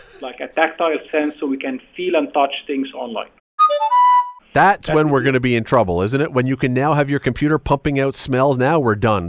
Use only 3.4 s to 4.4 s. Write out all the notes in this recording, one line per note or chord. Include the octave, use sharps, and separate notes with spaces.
D#6
D5
A5
B5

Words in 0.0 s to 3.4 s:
like a tactile sense so we can feel and touch things online.